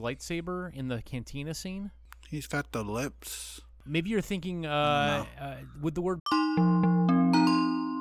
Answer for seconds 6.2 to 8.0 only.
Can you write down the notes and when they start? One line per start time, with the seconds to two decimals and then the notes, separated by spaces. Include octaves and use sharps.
6.26 D6
6.31 D#4 C6
6.57 F3
6.83 F3
7.09 C4
7.33 D#4 A#5
7.47 C6